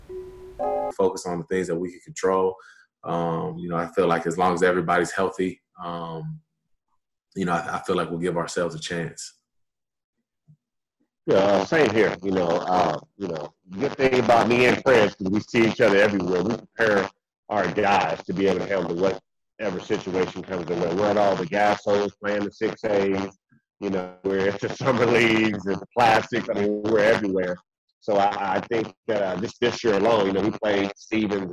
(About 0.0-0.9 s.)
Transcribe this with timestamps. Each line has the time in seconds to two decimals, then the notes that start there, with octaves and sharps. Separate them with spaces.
0.09 F#4
0.59 C4 G#4 D5 F#5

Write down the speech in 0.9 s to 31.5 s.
focus on the things that we can control. Um, you know, I feel like as long as everybody's healthy, um, you know, I, I, feel like we'll give ourselves a chance. Yeah, uh, same here. You know, uh, you know, good thing about me and Chris because we see each other everywhere. We prepare our guys to be able to handle whatever situation comes their way. We're at all the gas holes playing the six A's You know, we're at the summer leagues and the classics. I mean, we're everywhere. So I, I think that uh, just this year alone, you know, we played Stevens